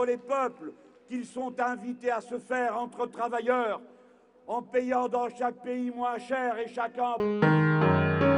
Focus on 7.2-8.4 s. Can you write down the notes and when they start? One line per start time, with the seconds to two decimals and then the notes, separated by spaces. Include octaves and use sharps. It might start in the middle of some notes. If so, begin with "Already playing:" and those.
Already playing: G#3
7.42 D#3
7.82 F#2
8.21 C#4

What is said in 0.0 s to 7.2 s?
les peuples qu'ils sont invités à se faire entre travailleurs, en payant dans chaque pays moins cher et chacun